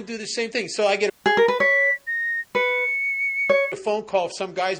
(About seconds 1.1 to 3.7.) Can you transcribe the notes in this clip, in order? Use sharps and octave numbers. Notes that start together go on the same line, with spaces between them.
G#4
A#4
B4
C#5 B6
A#6
B4 C#7
C#5